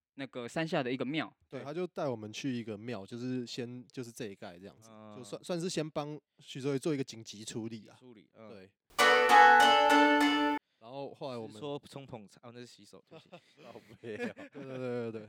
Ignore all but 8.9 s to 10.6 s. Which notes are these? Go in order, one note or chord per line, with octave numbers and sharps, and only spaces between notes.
B3 F#4 A4 D5
B3 F#4 A4 G#5
D4 A4
D4 A4 A5
D4 A4 A5